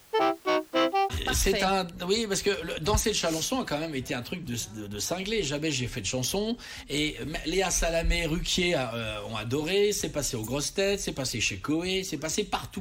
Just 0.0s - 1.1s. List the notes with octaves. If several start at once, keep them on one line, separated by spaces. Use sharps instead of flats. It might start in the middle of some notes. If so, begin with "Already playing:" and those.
A4
E4 G4
D#4 F#4
C4 E4
G4